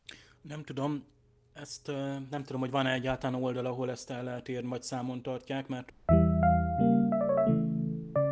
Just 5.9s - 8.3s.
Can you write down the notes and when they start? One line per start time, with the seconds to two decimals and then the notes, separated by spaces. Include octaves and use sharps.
6.09 E2 E3 G3 E5
6.43 F5
6.78 C#3 G3 A#3
7.12 E5
7.21 D5
7.29 C#5
7.37 E5
7.47 C#3 E3 A3
8.16 C#3 D5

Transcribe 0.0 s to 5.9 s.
Nem tudom, ezt nem tudom, hogy van-e egyáltalán oldal, ahol ezt el lehet érni, vagy számon tartják, mert